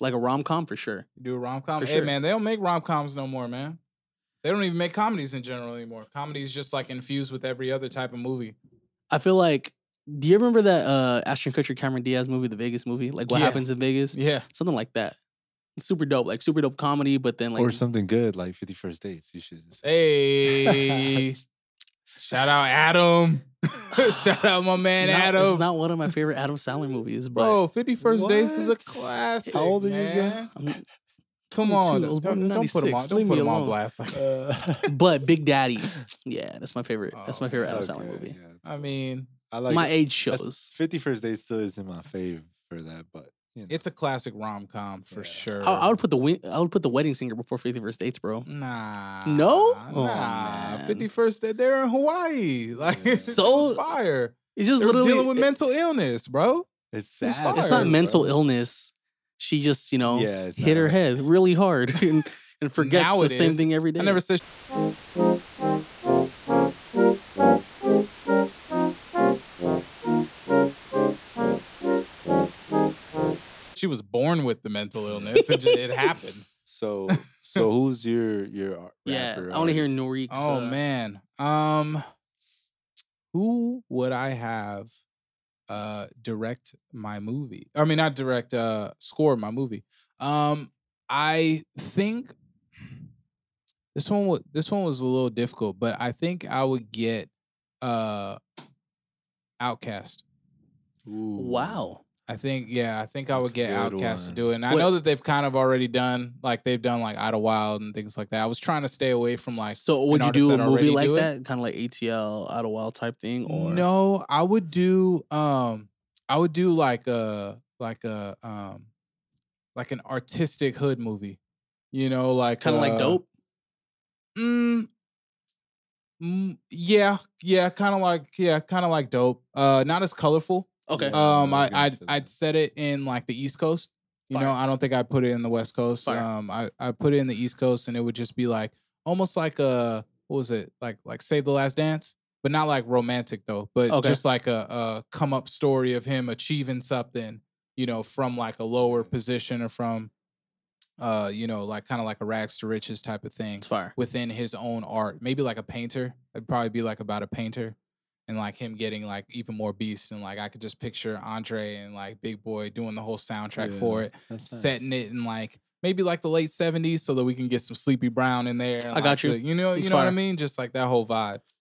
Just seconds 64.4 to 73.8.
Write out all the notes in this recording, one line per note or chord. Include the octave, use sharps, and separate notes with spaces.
D#3 G#3 C4
F3 G#3 C4 D#4
D#3 G3 C4
F2 C3 F3 A#3 F4
F2 C#3 F3 A#3 C#4
G3 A#3 F4 A#4
G2 F3 A#3 C#4
D#3 G#3 C4 G4
G3 C#4 G4 A#4
F3 C4 D#4
C3 G3 A#3 C#4 F4
F2 C3 D#3
D#3 A#3 F4 A#4
C#3 G3 C#4 F4 A#4
C#3 G#3 D#4 G4 C5
F2 C#3 G3 A#3
G3 C#4 F4 A#4
F2 D#3 G3 C#4
D#3 G3 C4 D#4 G#4
F2 C3 D#3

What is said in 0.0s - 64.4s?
like a rom com for sure. You do a rom com? Hey sure. man, they don't make rom coms no more, man. They don't even make comedies in general anymore. Comedy's just like infused with every other type of movie. I feel like. Do you remember that uh Ashton Kutcher Cameron Diaz movie, the Vegas movie? Like what Yeah. happens in Vegas? Yeah. Something like that. It's super dope, like super dope comedy, but then like or something good like Fifty First Dates. You should. Just, Hey. Shout out Adam. Shout out my man not, Adam. It's not one of my favorite Adam Sandler movies, but Bro, 51st Days is a What? classic. How old are you man. I'm- Come on. I Don't, don't put him on. Don't Leave put me him on blast. uh, but Big Daddy, yeah, that's my favorite. That's my Oh, favorite Adam okay, Sandler movie. yeah, I mean, I like my it. age That's- shows. 51st Dates still isn't my fave for that, but you know. it's a classic rom com for Yeah. sure. I, I would put the win- I would put the Wedding Singer before Fifty First Dates, bro. Nah. No? Nah. Oh, man. 51st Day, they're in Hawaii. Like, Yeah. it's So- so fire. It's just They're literally dealing with it- mental illness, bro. it's It's sad. fire. It's not bro. mental illness. She just you know Yeah, hit not her head really hard and, and forgets Now the it same is. thing every day. I never said